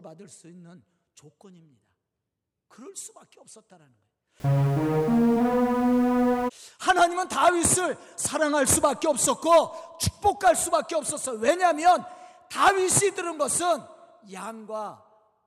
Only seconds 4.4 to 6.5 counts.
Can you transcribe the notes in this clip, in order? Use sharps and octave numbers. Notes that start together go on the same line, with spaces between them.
C#3
D#3
A#3
A#3
B3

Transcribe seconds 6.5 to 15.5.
하나님은 다윗을 사랑할 수밖에 없었고 축복할 수밖에 없었어요. 왜냐하면 다윗이 들은 것은 양과